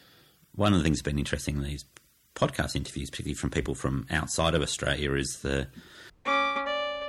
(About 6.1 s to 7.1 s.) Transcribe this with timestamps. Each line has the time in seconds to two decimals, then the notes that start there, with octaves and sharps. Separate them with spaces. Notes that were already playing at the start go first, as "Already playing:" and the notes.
6.25 C#4 D6
6.66 D5